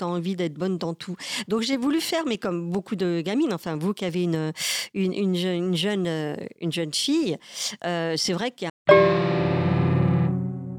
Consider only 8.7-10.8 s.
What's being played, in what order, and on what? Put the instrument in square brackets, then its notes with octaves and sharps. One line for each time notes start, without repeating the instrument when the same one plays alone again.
[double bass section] F#2 C3 F#3 [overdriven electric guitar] E3 F4 [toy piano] G4 D5